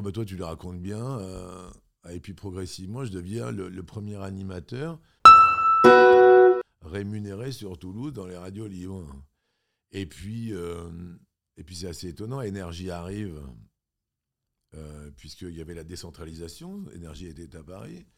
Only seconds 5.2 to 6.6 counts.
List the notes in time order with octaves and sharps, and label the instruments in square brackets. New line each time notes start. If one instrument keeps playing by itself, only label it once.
[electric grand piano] E6
[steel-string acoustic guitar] F#4 B4